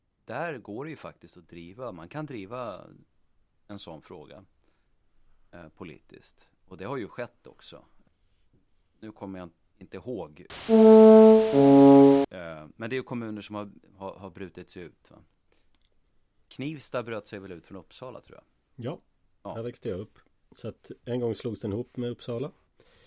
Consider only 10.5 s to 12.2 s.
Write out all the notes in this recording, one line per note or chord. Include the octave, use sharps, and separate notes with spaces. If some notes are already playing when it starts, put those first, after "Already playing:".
A3
C#3